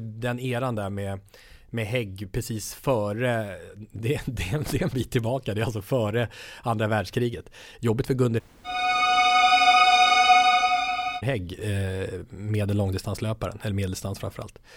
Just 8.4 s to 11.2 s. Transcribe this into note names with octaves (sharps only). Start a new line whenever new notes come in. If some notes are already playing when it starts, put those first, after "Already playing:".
F#5 D#6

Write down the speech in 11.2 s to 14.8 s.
Hägg, eh, medellångdistanslöparen, eller medeldistans framförallt,